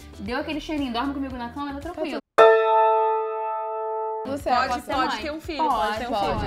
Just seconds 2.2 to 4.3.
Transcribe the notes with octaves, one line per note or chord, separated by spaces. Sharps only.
A4 E5 A5 D#6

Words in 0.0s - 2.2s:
deu aquele cheirinho, dorme comigo na cama, tá tranquilo.